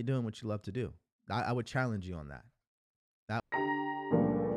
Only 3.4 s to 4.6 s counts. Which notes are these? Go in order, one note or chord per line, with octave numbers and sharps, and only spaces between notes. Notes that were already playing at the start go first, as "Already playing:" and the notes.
D3 G4 A#5 A#6
C#2 G2 A#2 F3 G3 A3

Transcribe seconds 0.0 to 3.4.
doing what you love to do. I, I would challenge you on that. I,